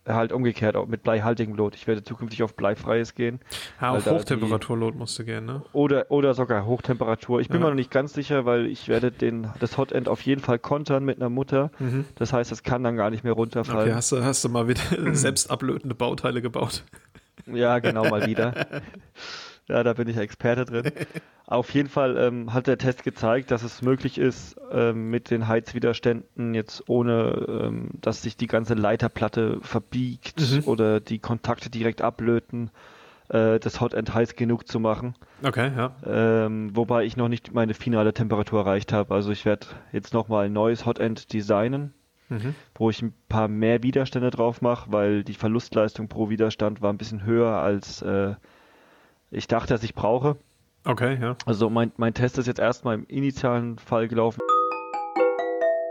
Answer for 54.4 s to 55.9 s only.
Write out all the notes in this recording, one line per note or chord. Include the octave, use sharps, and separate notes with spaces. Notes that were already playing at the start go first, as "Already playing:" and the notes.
Already playing: E4 G4 B4
D#6
A5
G#5
E4 G4 B4 G5
F5
E5